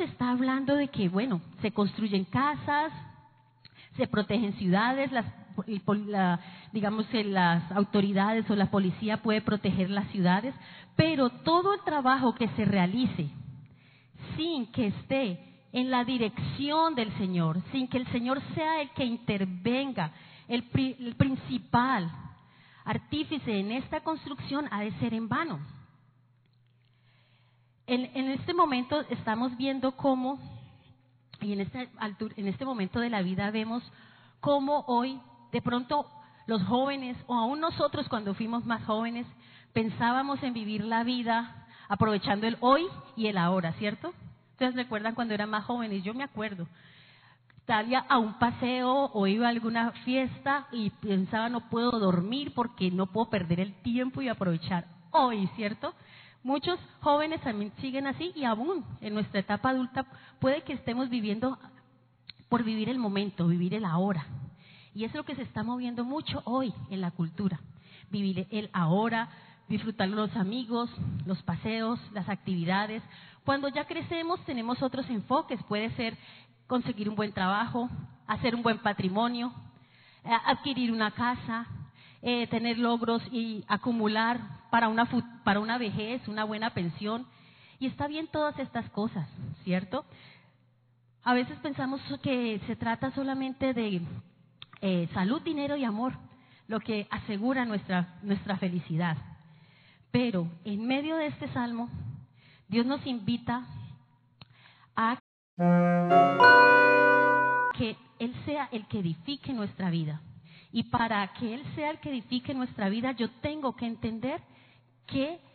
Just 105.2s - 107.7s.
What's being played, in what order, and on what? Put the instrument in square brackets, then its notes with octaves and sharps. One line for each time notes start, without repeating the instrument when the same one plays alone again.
[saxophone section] F3
C#3 F#3 F5
[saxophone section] C3 D4 B4 [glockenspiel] B5 F#6